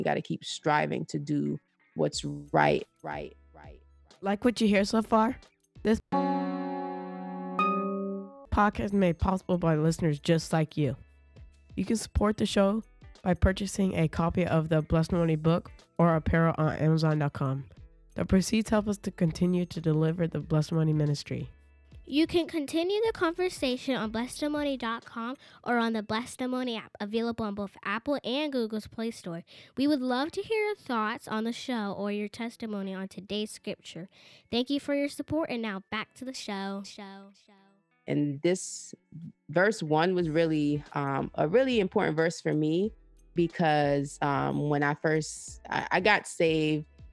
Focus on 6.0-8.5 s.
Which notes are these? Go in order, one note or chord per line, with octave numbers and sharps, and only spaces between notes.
F#3 C4 C#4
G3 D#6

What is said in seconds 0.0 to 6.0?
got to keep striving to do what's right right right like what you hear so far This